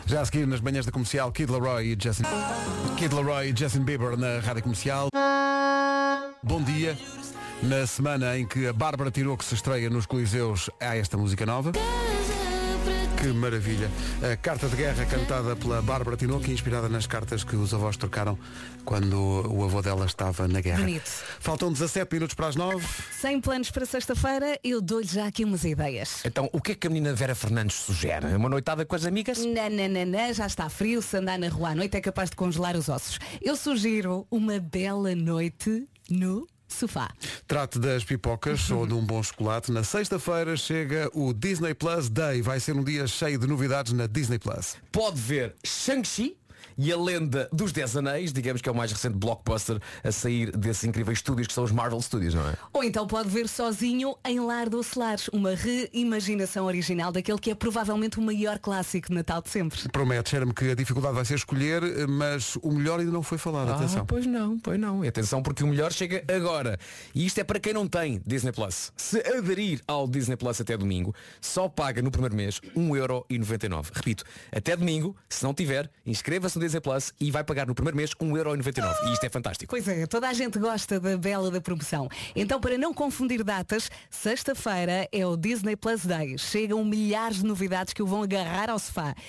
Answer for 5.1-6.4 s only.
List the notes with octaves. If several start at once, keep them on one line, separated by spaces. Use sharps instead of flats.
C#4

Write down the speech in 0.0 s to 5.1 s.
Já a seguir nas manhãs da comercial Kid Laroi e Justin Kid Laroi e Justin Bieber na Rádio Comercial.